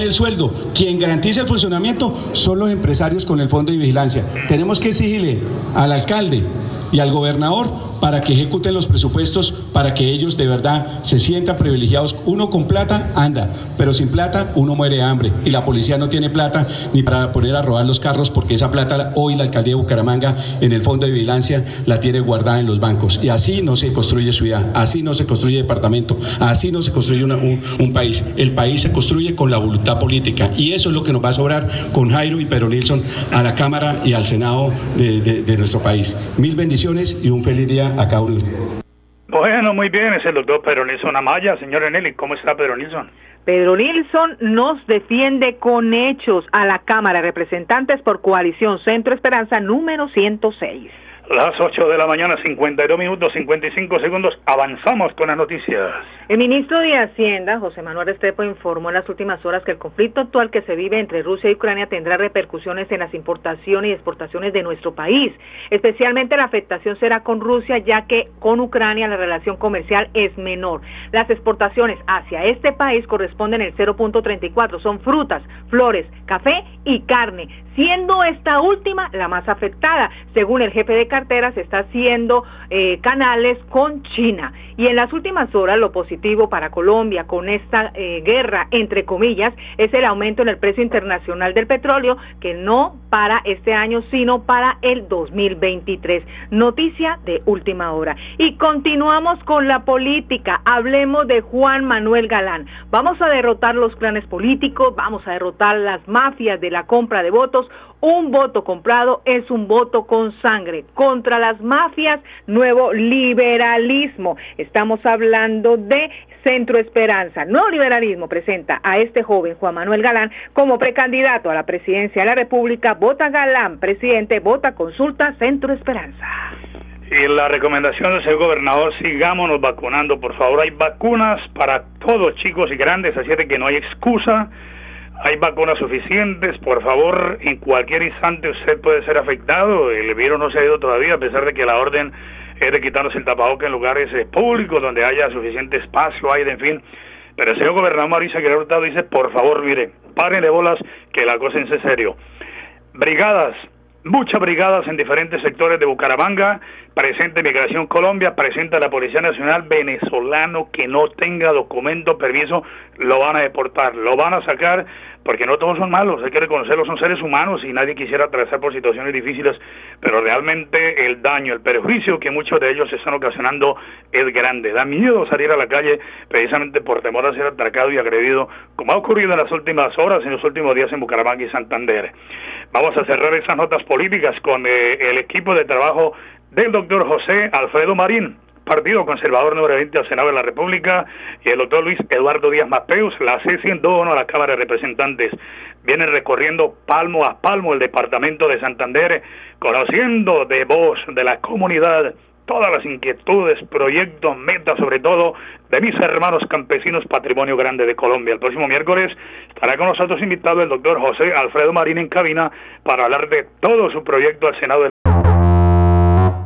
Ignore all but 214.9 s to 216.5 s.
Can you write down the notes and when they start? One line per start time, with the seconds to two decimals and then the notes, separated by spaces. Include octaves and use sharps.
215.06 F2
215.24 F2
216.17 F#2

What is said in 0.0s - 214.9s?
el sueldo. Quien garantiza el funcionamiento son los empresarios con el Fondo de Vigilancia. Tenemos que exigirle al alcalde y al gobernador para que ejecuten los presupuestos, para que ellos de verdad se sientan privilegiados. Uno con plata anda, pero sin plata uno muere de hambre. Y la policía no tiene plata ni para poner a robar los carros, porque esa plata hoy la alcaldía de Bucaramanga en el fondo de vigilancia la tiene guardada en los bancos. Y así no se construye ciudad, así no se construye departamento, así no se construye un, país. El país se construye con la voluntad política. Y eso es lo que nos va a sobrar con Jairo y Pedro Nilsson a la Cámara y al Senado de, de nuestro país. Mil bendiciones y un feliz día a Bueno, muy bien, es el doctor Pedro Nilsson Amaya. Señor Eneli, ¿cómo está Pedro Nilsson? Pedro Nilsson nos defiende con hechos a la Cámara de Representantes por Coalición Centro Esperanza número 106. Las 8 de la mañana, 52 minutos, 55 segundos. Avanzamos con las noticias. El ministro de Hacienda, José Manuel Restrepo, informó en las últimas horas que el conflicto actual que se vive entre Rusia y Ucrania tendrá repercusiones en las importaciones y exportaciones de nuestro país. Especialmente la afectación será con Rusia, ya que con Ucrania la relación comercial es menor. Las exportaciones hacia este país corresponden al 0.34. Son frutas, flores, café y carne, siendo esta última la más afectada. Según el jefe de cartera, se está haciendo eh, canales con China. Y en las últimas horas, lo positivo para Colombia con esta eh, guerra, entre comillas, es el aumento en el precio internacional del petróleo, que no para este año, sino para el 2023. Noticia de última hora. Y continuamos con la política. Hablemos de Juan Manuel Galán. Vamos a derrotar los planes políticos, vamos a derrotar las mafias de la compra de votos un voto comprado es un voto con sangre. Contra las mafias, nuevo liberalismo. Estamos hablando de Centro Esperanza. Nuevo liberalismo presenta a este joven Juan Manuel Galán como precandidato a la presidencia de la República. Vota Galán, presidente, vota consulta Centro Esperanza. Y la recomendación del señor gobernador, sigámonos vacunando, por favor. Hay vacunas para todos, chicos y grandes, así que no hay excusa hay vacunas suficientes, por favor, en cualquier instante usted puede ser afectado, el virus no se ha ido todavía, a pesar de que la orden es de quitarnos el tapaboca en lugares eh, públicos donde haya suficiente espacio, aire, en fin. Pero el señor gobernador Mauricio Aguilar Hurtado dice, por favor, mire, párenle bolas que la cosa es en serio. Brigadas, muchas brigadas en diferentes sectores de Bucaramanga, presente Migración Colombia, presenta la Policía Nacional venezolano que no tenga documento, permiso, lo van a deportar, lo van a sacar, porque no todos son malos, hay que reconocerlos, son seres humanos y nadie quisiera atravesar por situaciones difíciles, pero realmente el daño, el perjuicio que muchos de ellos están ocasionando es grande. Da miedo salir a la calle precisamente por temor a ser atracado y agredido, como ha ocurrido en las últimas horas, en los últimos días en Bucaramanga y Santander. Vamos a cerrar esas notas políticas con eh, el equipo de trabajo del doctor José Alfredo Marín, Partido Conservador número 20 al Senado de la República, y el doctor Luis Eduardo Díaz Mateus, la C101 a la Cámara de Representantes. Vienen recorriendo palmo a palmo el departamento de Santander, conociendo de voz de la comunidad todas las inquietudes, proyectos, metas, sobre todo de mis hermanos campesinos Patrimonio Grande de Colombia. El próximo miércoles estará con nosotros invitado el doctor José Alfredo Marín en cabina para hablar de todo su proyecto al Senado de